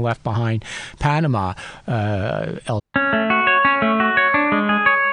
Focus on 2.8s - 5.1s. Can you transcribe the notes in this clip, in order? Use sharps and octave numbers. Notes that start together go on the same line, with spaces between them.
C#4
A3
F#4
C#5
C#4
A3
F#4
C#5
D4
G#3
G#4
C#5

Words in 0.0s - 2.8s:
of left behind Panama, uh, El